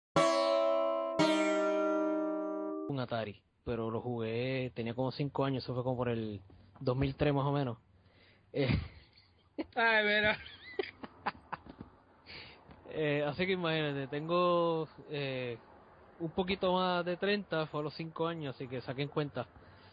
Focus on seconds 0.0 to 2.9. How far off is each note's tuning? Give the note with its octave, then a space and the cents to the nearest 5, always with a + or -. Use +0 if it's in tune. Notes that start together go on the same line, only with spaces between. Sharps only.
C4 +0 E4 +0 C#5 +20
G3 +0 D#4 +0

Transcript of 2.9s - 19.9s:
un Atari, pero lo jugué, tenía como 5 años, eso fue como por el 2003 más o menos. Eh. Ay, mira. Eh, así que imagínate, tengo eh, un poquito más de 30, fue a los 5 años, así que saquen cuenta.